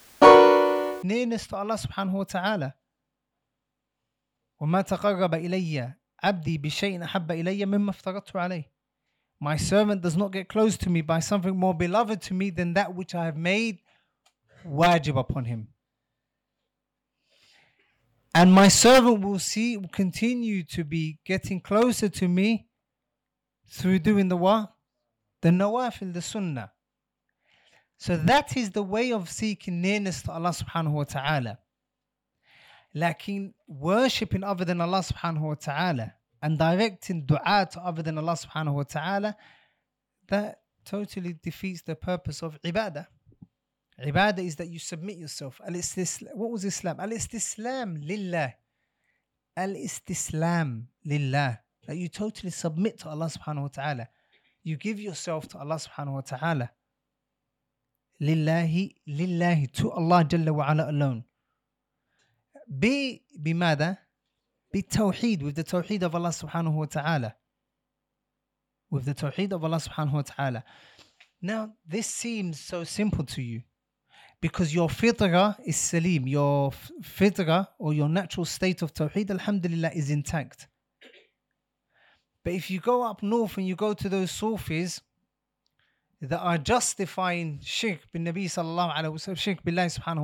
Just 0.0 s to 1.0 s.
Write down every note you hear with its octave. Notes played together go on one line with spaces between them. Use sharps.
D4 F#4 A#4 B4 B5 C#6